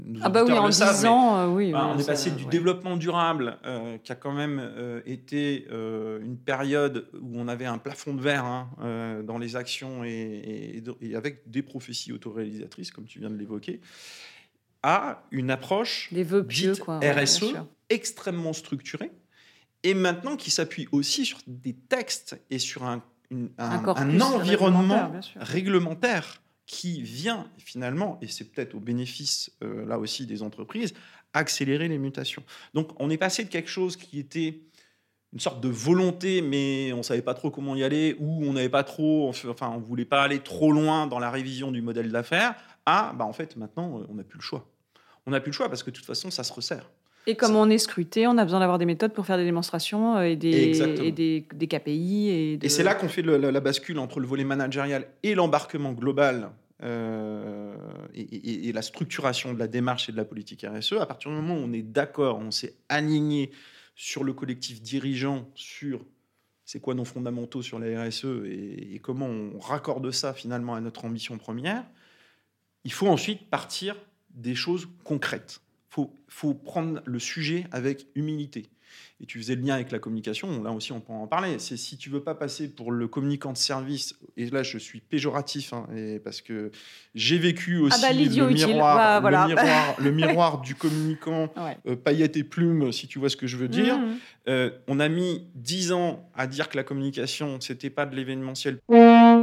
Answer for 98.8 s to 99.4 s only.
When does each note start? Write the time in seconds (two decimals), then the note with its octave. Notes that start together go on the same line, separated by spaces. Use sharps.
98.90 A#3